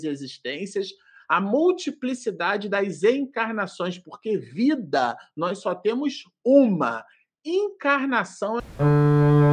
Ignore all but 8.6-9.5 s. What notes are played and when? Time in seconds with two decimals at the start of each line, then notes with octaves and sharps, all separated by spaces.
8.79 D3